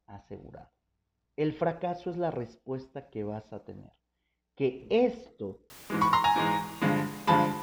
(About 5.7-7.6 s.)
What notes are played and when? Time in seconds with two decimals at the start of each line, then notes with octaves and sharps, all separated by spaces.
5.90 G#2 E3 G#3
6.01 B5 C#6
6.13 A#5 C6
6.24 G#5 A#5
6.36 G#2 E3 G#3
6.81 G2 D3 F3 G#3
7.27 G2 D3 F3 G#3 A5 B5